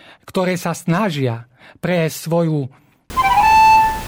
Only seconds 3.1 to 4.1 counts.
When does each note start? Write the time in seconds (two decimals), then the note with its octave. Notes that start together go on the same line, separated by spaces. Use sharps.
3.16 C6
3.22 G5
3.29 B5
3.35 G#5
3.41 A5